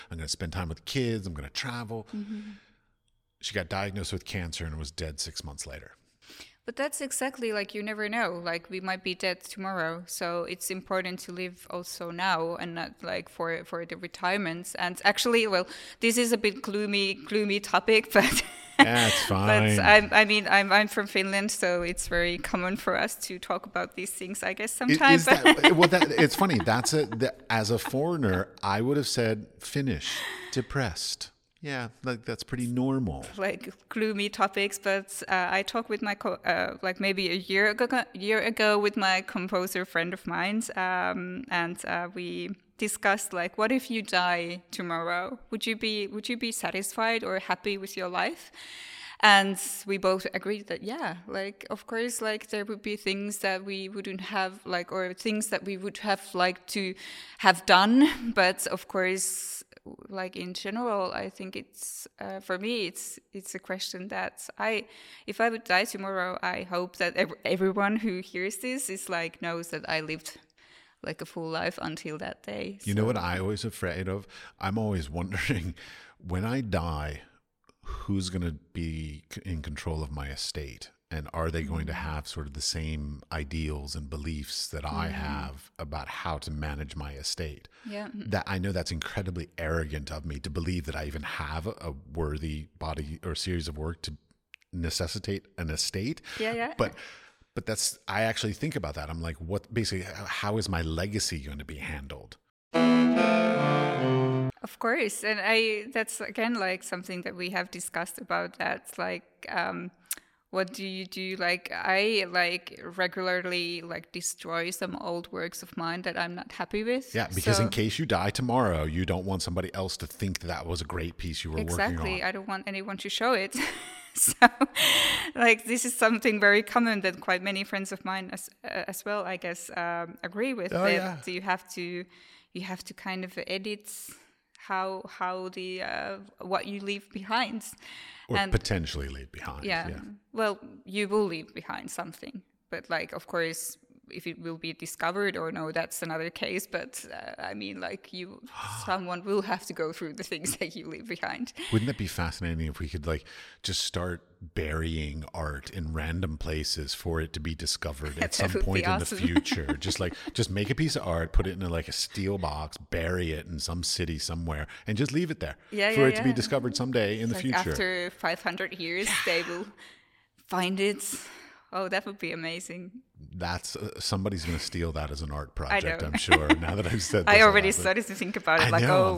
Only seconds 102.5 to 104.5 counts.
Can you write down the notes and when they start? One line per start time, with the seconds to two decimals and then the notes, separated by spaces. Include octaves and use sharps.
102.74 E3 B3
103.16 F3 A3
103.57 D3
103.99 C3